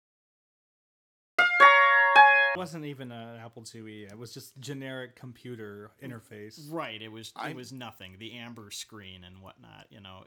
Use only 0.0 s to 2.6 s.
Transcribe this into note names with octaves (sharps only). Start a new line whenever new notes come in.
F5
C#5 A#5
G#5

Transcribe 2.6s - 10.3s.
wasn't even an Apple IIe. It was just generic computer interface. Right, it was I- it was nothing. The amber screen and whatnot, you know.